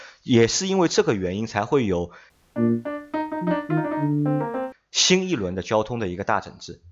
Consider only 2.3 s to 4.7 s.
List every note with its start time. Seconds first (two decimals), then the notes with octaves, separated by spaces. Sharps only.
2.56 A#2 D4
2.85 D4
3.14 D#4
3.32 D#4
3.41 F3
3.47 D#4
3.51 D4
3.69 D#3 F4
3.77 D#4
3.84 D4
3.91 D#4
3.98 D3
4.26 C4
4.41 A#3
4.54 C4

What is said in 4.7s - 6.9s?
新一轮的交通的一个大整治。